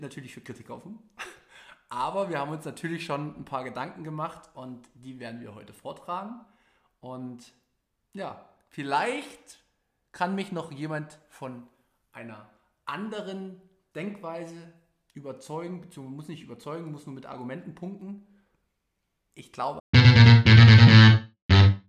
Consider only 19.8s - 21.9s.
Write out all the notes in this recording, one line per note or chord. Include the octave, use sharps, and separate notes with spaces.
B2
B2
A#2
A#2
A2
A#2
A2
A#2
A2
G2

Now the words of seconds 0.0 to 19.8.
natürlich für Kritik offen, aber wir haben uns natürlich schon ein paar Gedanken gemacht und die werden wir heute vortragen. Und ja, vielleicht kann mich noch jemand von einer anderen Denkweise überzeugen, beziehungsweise muss nicht überzeugen, muss nur mit Argumenten punkten. Ich glaube